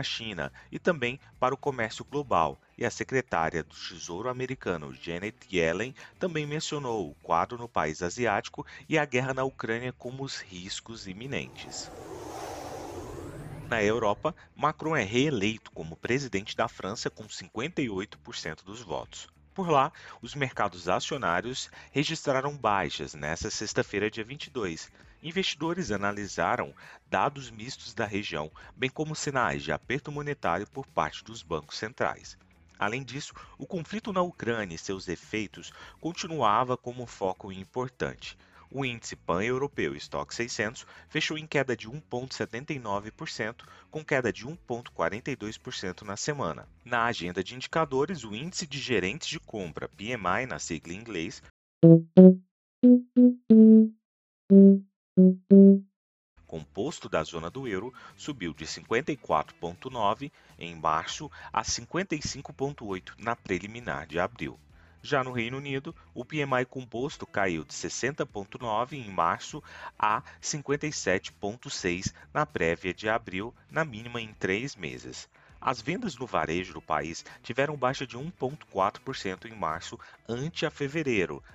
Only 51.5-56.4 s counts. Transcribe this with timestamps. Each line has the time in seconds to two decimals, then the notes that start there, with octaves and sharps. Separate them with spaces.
51.83 E3
52.17 F#3
52.83 B3
53.17 B3
53.50 A3
54.51 G3
55.17 F#3
55.51 G3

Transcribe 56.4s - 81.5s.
composto da zona do euro, subiu de 54,9 em março a 55,8 na preliminar de abril. Já no Reino Unido, o PMI composto caiu de 60,9 em março a 57,6 na prévia de abril, na mínima em três meses. As vendas no varejo do país tiveram baixa de 1,4% em março ante a fevereiro,